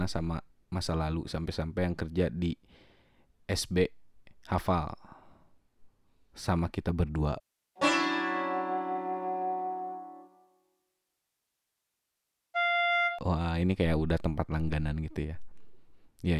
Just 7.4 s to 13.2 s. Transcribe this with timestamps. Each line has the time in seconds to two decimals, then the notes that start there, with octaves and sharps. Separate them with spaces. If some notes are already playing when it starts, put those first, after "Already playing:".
7.81 F#3 C#4 D4 E4
12.55 F5